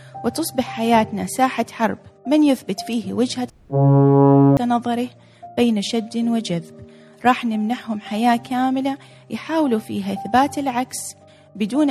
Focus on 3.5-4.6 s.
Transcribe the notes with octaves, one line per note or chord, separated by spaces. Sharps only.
C#3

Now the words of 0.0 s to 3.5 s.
وتصبح حياتنا ساحة حرب. من يثبت فيه وجهة